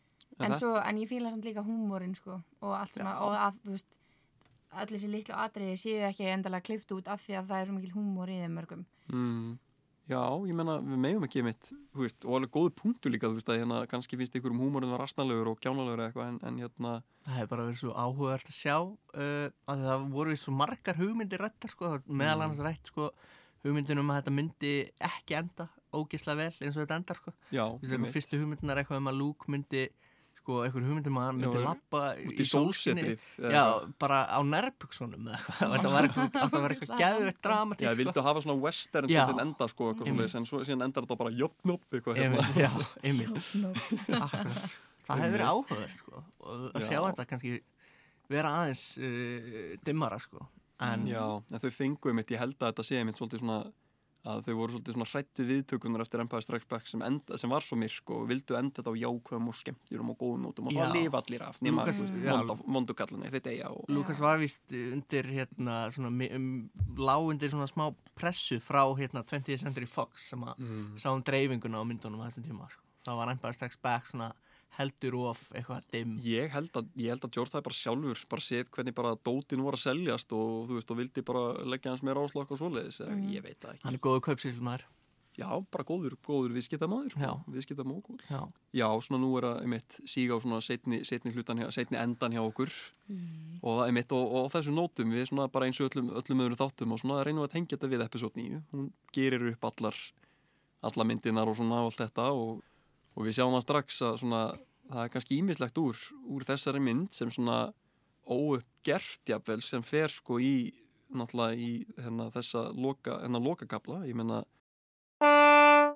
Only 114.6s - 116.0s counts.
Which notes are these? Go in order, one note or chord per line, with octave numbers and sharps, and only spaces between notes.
D4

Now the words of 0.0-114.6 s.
En en, það- svo, en ég fíla samt líka húmórin sko, og allt svona, og að, þú veist öll þessi litlu atriði séu ekki endalega klift út af því að það er svo mikil húmór í þeim mörgum. Mm. Já, ég menna, við megum ekki mitt, þú veist, og alveg góðu punktu líka, þú veist, að hérna kannski finnst ykkur um húmórin var rastnalegur og kjánalegur eða eitthvað, en, en hérna, Það hefur bara verið svo áhugavert að sjá uh, að það voru svo margar hugmyndir rættar sko, það meðal annars rætt sko, hugmyndin um að þetta myndi ekki enda ógislega vel eins og þetta endar sko. já, Þú veist, eitthvað fyrstu hugmyndinar eitthvað um að Luke myndi sko, eitthvað hugmyndum að hann myndi lappa í sólsetrið, eða Já, bara á nærbuksunum eða eitthvað, þetta var eitthvað, eitthvað geðveitt Já, dramatísk vildu sko. hafa svona western Já. svolítið enda, sko, en svo síðan endar þetta bara eitthvað, hérna. Já, einmitt. Það hefur verið áhugavert sko, og að sjá Já. þetta kannski vera aðeins uh, dimmara sko. en Já, en þau fengu mitt, ég held að þetta sé mitt svolítið svona, að þau voru svolítið svona hrættu viðtökunar eftir Empire Strikes Back sem, enda, sem var svo myrk og vildu enda þetta á jákvæðum og skemmturum og góðum nótum og það lifa allir af nema vondukallina þetta eiga og Lukas var vist undir hérna um, lá undir svona smá pressu frá hérna 20th Century Fox sem að sá um dreifinguna á myndunum á þessum tíma sko. það var ennbæða strax back svona heldur of eitthvað dim ég held að, ég held að George það bara sjálfur bara séð hvernig bara dótin voru að seljast og þú veist og vildi bara leggja hans meira áslokk og svoleiðis, mm. ég veit það ekki. Hann er góðu kaupsýslumæður já, bara góður, góður viðskiptamaður Já. sko. viðskiptamókul já, Já, svona nú er að einmitt síga á svona setni, setni hlutan hjá, setni endan hjá okkur. Og það einmitt og, og á þessum nótum við svona bara eins og öllum, öllum öðrum þáttum og svona reynum að tengja þetta við episode 9 hún gerir upp allar alla myndinar og svona og allt þetta og, og við sjáum það strax að svona það er kannski ímislegt úr, úr þessari mynd sem svona óuppgert jafnvel sem fer sko í náttúrulega í hérna, þessa loka, hérna lokakabla, ég menna